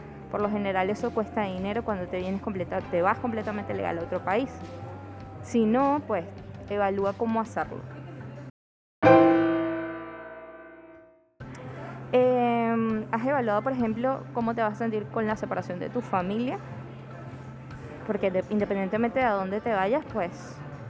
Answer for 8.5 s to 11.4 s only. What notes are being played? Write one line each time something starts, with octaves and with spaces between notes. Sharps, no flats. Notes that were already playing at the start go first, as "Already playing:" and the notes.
A#1 E3 C5 G5